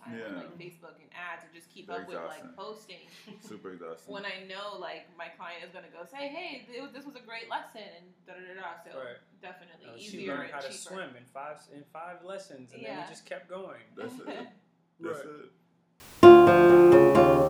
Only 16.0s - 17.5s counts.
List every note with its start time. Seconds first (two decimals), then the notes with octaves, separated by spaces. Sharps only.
16.23 D2 F4
16.47 F3
16.69 D2
16.92 C#3
17.15 D#2 F4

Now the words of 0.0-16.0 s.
time, Yeah. and, like Facebook and ads, and just keep They're up with like posting. Super exhausting. when I know like my client is gonna go say, hey, this was a great lesson, and da da da da. So Right. definitely Uh, she learned and how to swim in five in five lessons, and then we just kept going. That's it. That's Right. it.